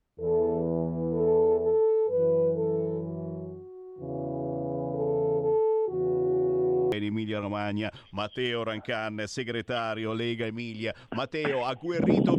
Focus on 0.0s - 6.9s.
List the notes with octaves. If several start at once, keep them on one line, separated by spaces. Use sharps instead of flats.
E2 E3 A4
A4
A4
F#2 E3 B4
A4
F#4
E2 C#3 E3
A4
A4
E2 C#3 E3 F#4